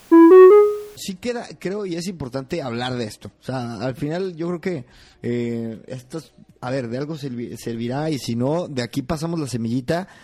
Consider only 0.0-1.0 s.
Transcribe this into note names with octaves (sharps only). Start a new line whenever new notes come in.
E4
F#4
G#4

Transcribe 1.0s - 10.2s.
sí queda, creo, y es importante hablar de esto. O sea, al final yo creo que eh, esto, a ver, de algo servirá y si no, de aquí pasamos la semillita,